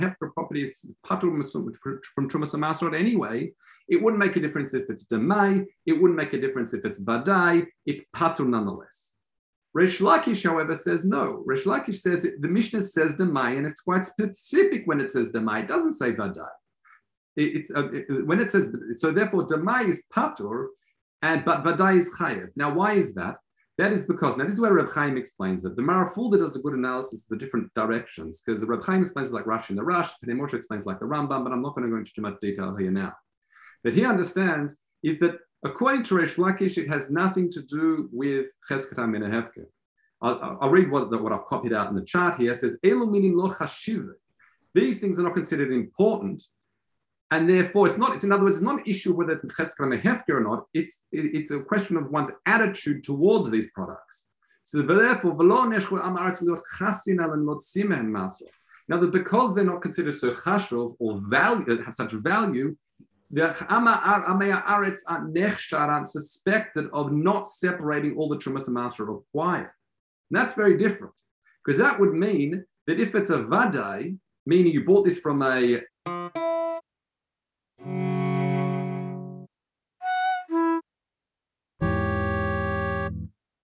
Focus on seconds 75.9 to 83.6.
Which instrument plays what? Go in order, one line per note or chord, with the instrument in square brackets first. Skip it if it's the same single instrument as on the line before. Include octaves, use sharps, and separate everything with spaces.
[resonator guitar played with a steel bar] F3
E4
[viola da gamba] C#3 F#3
[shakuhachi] F#5
E4
[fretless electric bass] E2 G#2 E3 [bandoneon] G4 C#5